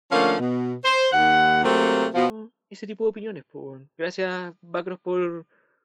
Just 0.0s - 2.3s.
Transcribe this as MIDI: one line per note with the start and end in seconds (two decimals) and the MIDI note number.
0.11 0.36 50
0.11 0.36 53
0.11 0.36 57
0.11 0.36 58
0.11 0.36 61
0.11 0.36 77
0.39 0.73 47
0.85 1.07 72
1.12 1.62 39
1.12 1.62 78
1.64 2.06 48
1.64 2.06 54
1.64 2.06 57
1.64 2.06 58
1.64 2.06 60
2.14 2.27 47
2.14 2.27 53